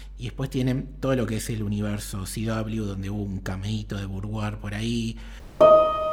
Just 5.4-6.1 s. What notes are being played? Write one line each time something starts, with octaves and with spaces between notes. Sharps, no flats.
D#5